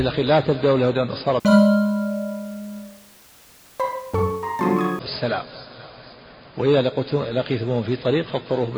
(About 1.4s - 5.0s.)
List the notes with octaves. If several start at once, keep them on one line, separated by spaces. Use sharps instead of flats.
G#3 D5 D#5 B5 F6
C5 B5
F#2 A4 C#6
A#5 C6
D3 F3 F#3 A5 C6 D#6
C#6 D#6 G#6